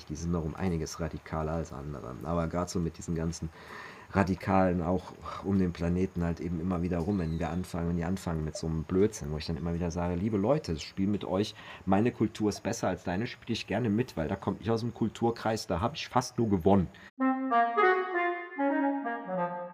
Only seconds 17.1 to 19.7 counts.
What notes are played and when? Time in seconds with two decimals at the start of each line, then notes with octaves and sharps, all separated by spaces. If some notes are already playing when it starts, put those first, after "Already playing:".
17.20 C4
17.51 A#3
17.77 G#4
17.82 F#4
18.13 F4
18.58 C#4
18.69 D#4
18.80 C#4
19.05 A#3
19.27 F#3
19.36 F3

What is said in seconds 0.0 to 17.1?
Die sind noch um einiges radikaler als andere. Aber gerade so mit diesen ganzen Radikalen auch um den Planeten halt eben immer wieder rum, wenn wir anfangen, wenn die anfangen mit so einem Blödsinn, wo ich dann immer wieder sage, liebe Leute, das Spiel mit euch, meine Kultur ist besser als deine, spiele ich gerne mit, weil da komme ich aus dem Kulturkreis, da habe ich fast nur gewonnen.